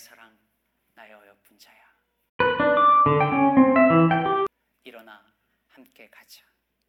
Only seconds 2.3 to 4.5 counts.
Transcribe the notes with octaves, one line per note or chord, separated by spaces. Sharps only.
B4
D4
D6
D3
G5
C#4
C4
E5
E3
G5
G4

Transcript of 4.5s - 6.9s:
일어나 함께 가자.